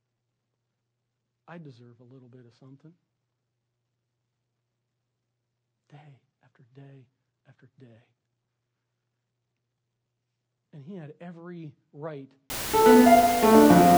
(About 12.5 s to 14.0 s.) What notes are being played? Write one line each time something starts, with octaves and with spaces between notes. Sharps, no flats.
A4
B3
F5
A3
D4
F2